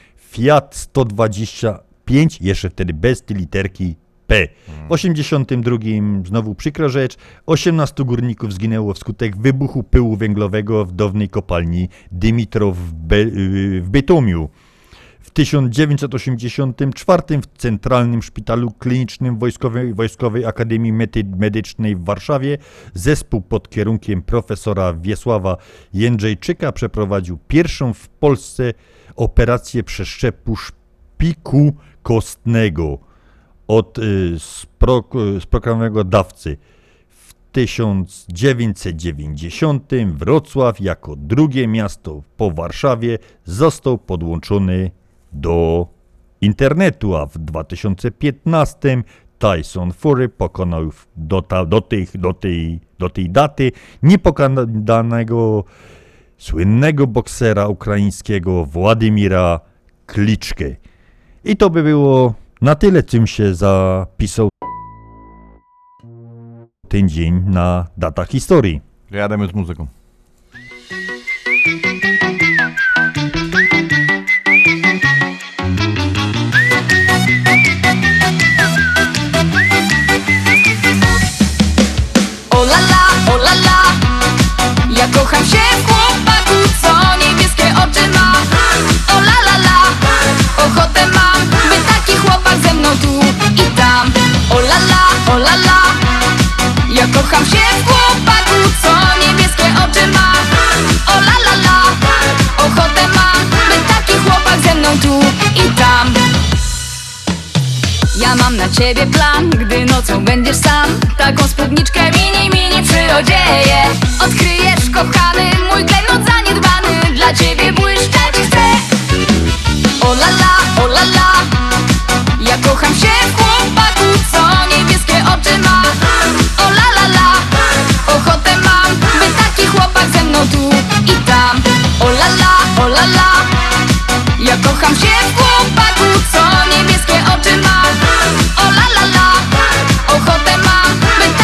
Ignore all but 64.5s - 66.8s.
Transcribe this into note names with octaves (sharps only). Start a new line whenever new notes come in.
A1 B5
A#2